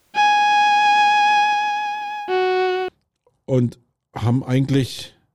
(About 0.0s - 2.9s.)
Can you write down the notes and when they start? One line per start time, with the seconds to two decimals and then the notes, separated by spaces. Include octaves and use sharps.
0.16 G#5
2.29 F#4